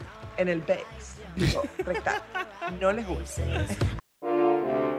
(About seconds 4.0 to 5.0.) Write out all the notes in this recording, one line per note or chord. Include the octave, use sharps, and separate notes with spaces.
D3 A#3 F4
D2 C3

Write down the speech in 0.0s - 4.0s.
en el bass. Digo, rectal. No les gusta.